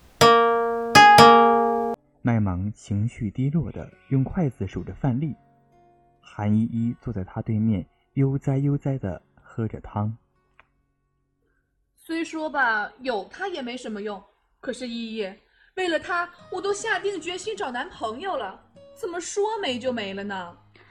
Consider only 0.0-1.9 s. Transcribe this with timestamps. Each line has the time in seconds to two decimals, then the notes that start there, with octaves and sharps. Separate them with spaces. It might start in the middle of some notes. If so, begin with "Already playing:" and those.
0.21 A#3
0.95 G#4
1.18 A#3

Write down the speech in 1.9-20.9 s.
麦芒情绪低落的用筷子数着饭粒，韩依依坐在他对面，悠哉悠哉的喝着汤。虽说吧，有他也没什么用。可是依依，为了他，我都下定决心找男朋友了。怎么说没就没了呢？